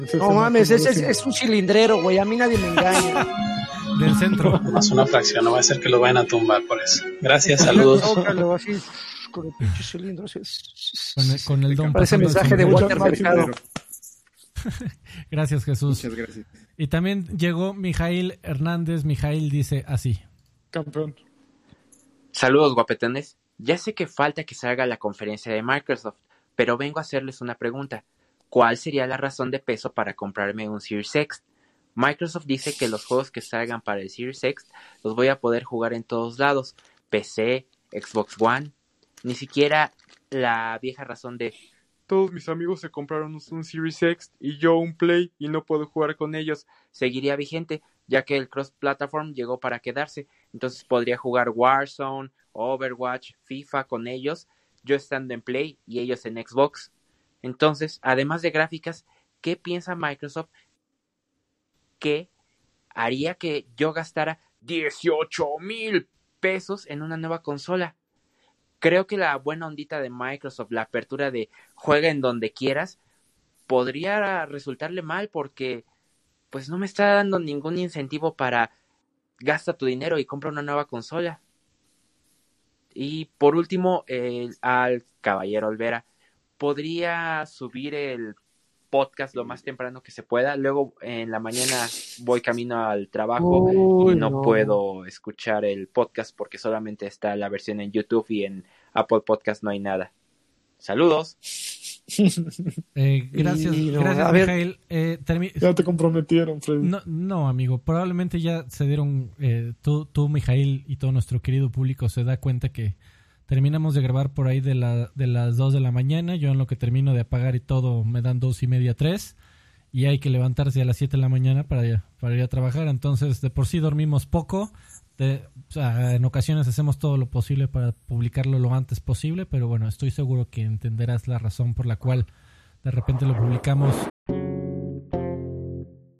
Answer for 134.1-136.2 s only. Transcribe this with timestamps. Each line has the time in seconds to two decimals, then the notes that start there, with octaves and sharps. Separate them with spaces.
134.29 F2 C#3 F#3
135.13 F2 C3 F3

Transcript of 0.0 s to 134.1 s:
ese No mames, es, es un cilindrero, güey. A mí nadie me engaña. Del centro. Más una fracción, no va a ser que lo vayan a tumbar por eso. Gracias, saludos. Con el pinche cilindro. Con el, con el don Parece mensaje de. Walter Mercado. Gracias, Jesús. Muchas gracias. Y también llegó Mijail Hernández. Mijail dice así. Campeón. Saludos guapetones. Ya sé que falta que salga la conferencia de Microsoft, pero vengo a hacerles una pregunta. ¿Cuál sería la razón de peso para comprarme un Series X? Microsoft dice que los juegos que salgan para el Series X los voy a poder jugar en todos lados. PC, Xbox One. Ni siquiera la vieja razón de Todos mis amigos se compraron un Series X y yo un Play y no puedo jugar con ellos. seguiría vigente, ya que el cross-platform llegó para quedarse. Entonces podría jugar Warzone, Overwatch, FIFA con ellos, yo estando en Play y ellos en Xbox. Entonces, además de gráficas, ¿qué piensa Microsoft que haría que yo gastara 18 mil pesos en una nueva consola? Creo que la buena ondita de Microsoft, la apertura de juega en donde quieras, podría resultarle mal porque pues no me está dando ningún incentivo para gasta tu dinero y compra una nueva consola. Y por último, el- al caballero Olvera, podría subir el podcast lo más temprano que se pueda. Luego en la mañana voy camino al trabajo Uy, y no, no. puedo escuchar el podcast porque solamente está la versión en YouTube y en Apple Podcast no hay nada. Saludos. Eh, gracias, Y no, gracias, a ver. Mijail. Eh, Ya te comprometieron, Freddy. No, no, amigo, probablemente ya se dieron, eh, tú, tú, Mijail, y todo nuestro querido público se da cuenta que terminamos de grabar por ahí de, la, de las 2 de la mañana, yo en lo que termino de apagar y todo me dan dos y media, tres, y hay que levantarse a las 7 de la mañana para, para ir a trabajar, entonces de por sí dormimos poco, de- o sea, en ocasiones hacemos todo lo posible para publicarlo lo antes posible, pero bueno, estoy seguro que entenderás la razón por la cual de repente lo publicamos